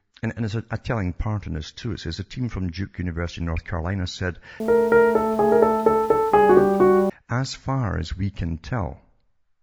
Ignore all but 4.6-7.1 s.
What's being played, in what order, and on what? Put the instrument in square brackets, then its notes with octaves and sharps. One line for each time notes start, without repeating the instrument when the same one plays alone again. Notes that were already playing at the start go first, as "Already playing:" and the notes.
Already playing: [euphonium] A3
[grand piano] A#4
A#4
A4
G#4
A#4
A4
A4
A4
[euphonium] G3 [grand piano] G#4
[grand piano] F#4
G4
F#4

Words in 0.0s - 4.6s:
and, and there's a, a, telling part in this too. It says a team from Duke University, North Carolina said,